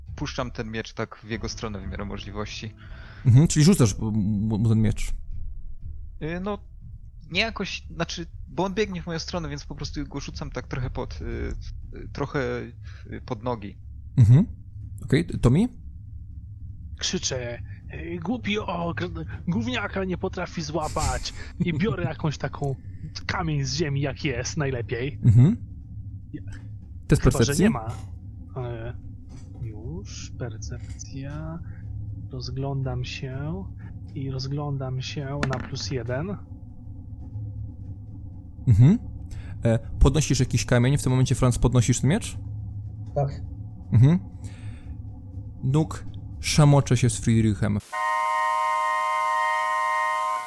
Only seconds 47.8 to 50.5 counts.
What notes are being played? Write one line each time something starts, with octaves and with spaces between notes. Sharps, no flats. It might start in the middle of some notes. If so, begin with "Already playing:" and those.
D#5 F#5 A#5 C6